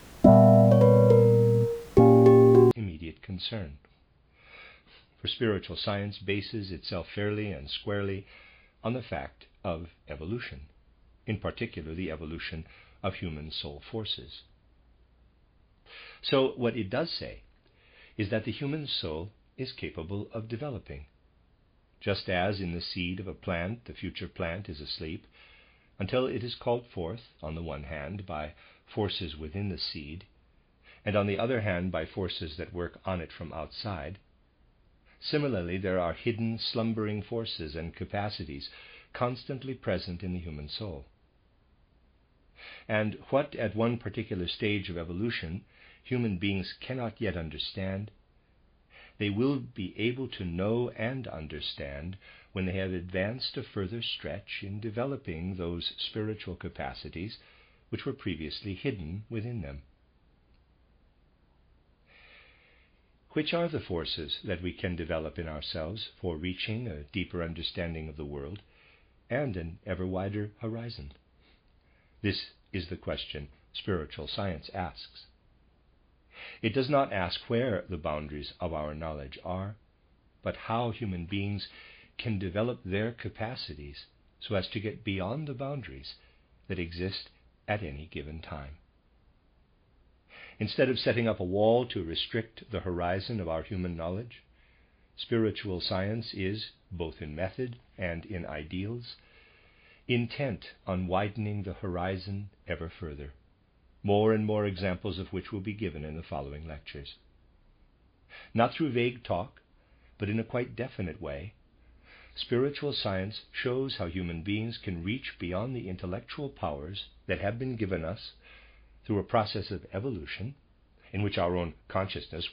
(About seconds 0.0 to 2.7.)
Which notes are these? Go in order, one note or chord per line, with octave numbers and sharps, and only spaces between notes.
A#2 G3 B3 E5
C#5
B4
A#4
A#2 A#3 C#4 G4
G4
F#4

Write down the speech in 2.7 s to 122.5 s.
immediate concern. For spiritual science bases itself fairly and squarely on the fact of evolution, in particular the evolution of human soul forces. So, what it does say is that the human soul is capable of developing. Just as in the seed of a plant, the future plant is asleep, until it is called forth, on the one hand, by forces within the seed, and on the other hand, by forces that work on it from outside. Similarly, there are hidden, slumbering forces and capacities constantly present in the human soul. And what at one particular stage of evolution human beings cannot yet understand, they will be able to know and understand when they have advanced a further stretch in developing those spiritual capacities which were previously hidden within them. Which are the forces that we can develop in ourselves for reaching a deeper understanding of the world and an ever wider horizon? This is the question spiritual science asks. It does not ask where the boundaries of our knowledge are, but how human beings can develop their capacities so as to get beyond the boundaries that exist at any given time. Instead of setting up a wall to restrict the horizon of our human knowledge, spiritual science is, both in method and in ideals, intent on widening the horizon ever further, more and more examples of which will be given in the following lectures. Not through vague talk, but in a quite definite way, spiritual science shows how human beings can reach beyond the intellectual powers that have been given us through a process of evolution in which our own consciousness